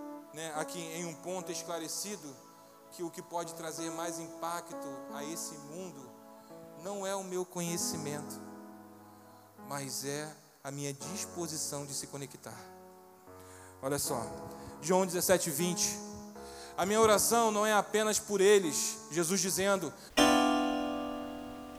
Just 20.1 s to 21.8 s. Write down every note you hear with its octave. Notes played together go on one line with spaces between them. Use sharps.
B3 D4 E4 F4 D5 G5